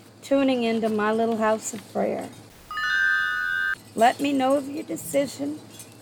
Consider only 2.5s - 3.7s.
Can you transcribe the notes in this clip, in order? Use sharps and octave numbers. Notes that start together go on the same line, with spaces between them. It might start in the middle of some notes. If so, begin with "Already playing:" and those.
D#6
A6
F#6
G6
F#6